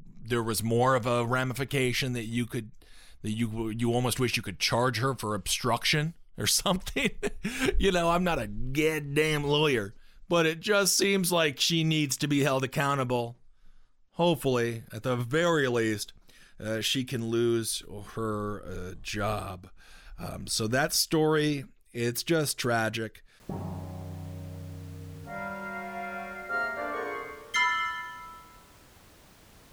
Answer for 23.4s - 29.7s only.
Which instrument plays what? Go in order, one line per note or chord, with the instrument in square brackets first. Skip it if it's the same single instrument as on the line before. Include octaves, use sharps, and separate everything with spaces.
[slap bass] F#2 D#3 F#3
[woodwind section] F#3 G3 A#4 F5
G#2 C3 A#3 F5 A#5 F6
A3 A#3 D4 C5 D5
F2 D3 G#4 A#4 C5 C#6
[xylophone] B5 E6 F6 A6 C7 G7